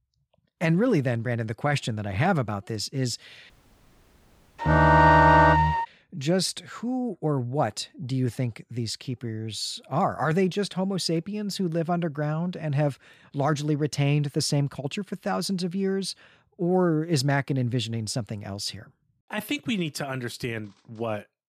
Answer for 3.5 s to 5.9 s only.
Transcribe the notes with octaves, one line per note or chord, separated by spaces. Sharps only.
D#2 E3 D4 D#4 A#5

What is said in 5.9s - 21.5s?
just who or what do you think these keepers are? Are they just Homo sapiens who live underground and have largely retained the same culture for thousands of years? Or is Machen envisioning something else here? I think we need to understand what